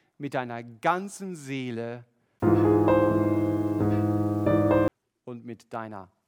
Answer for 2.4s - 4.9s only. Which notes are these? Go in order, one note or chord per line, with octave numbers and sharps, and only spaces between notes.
G#2 E3 F4
G#4
C5
G#2 E3
G#2 E3
G#2 E3 D5
C5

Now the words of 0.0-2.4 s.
mit deiner ganzen Seele